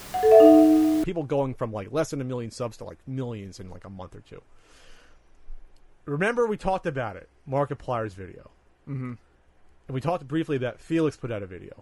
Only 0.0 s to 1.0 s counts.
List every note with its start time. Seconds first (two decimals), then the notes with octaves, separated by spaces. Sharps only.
0.14 F#5
0.23 A4
0.31 E5
0.40 D#4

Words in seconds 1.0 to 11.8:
people going from like less than a million subs to like millions in like a month or two. Remember, we talked about it, Markiplier's video. Mm-hmm. And we talked briefly that Felix put out a video.